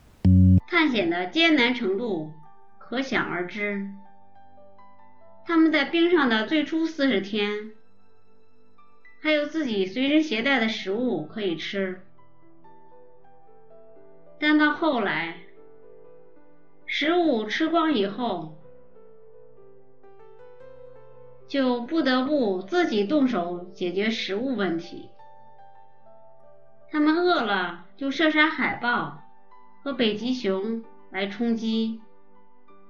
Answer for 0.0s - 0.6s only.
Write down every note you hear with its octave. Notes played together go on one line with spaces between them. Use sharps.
F#2